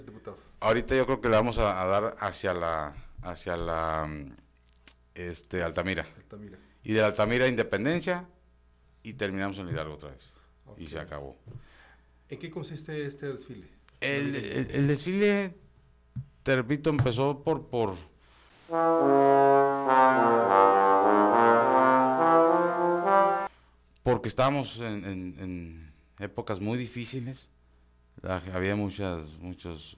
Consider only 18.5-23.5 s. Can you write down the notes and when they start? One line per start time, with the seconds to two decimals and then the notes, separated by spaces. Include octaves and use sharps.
18.72 E3
19.00 C#3
19.87 C3
20.16 A#2
20.44 G2
20.74 G2
21.02 G#2
21.31 A#2
21.60 C3
22.18 E3
22.48 F3
22.75 F3
23.04 G3